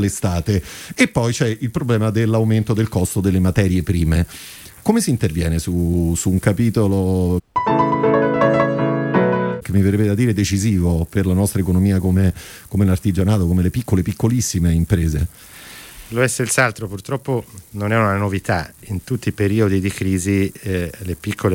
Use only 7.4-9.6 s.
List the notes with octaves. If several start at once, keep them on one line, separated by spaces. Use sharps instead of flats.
B5
C#3 E3 A3 A5
B5
B5
C#3 E3 A3 A4
C#5
B4
E5
C#3 E3 A3 C#5
E5
C#5
C#3 E3 A3
B2 F#3 A3 B4
B4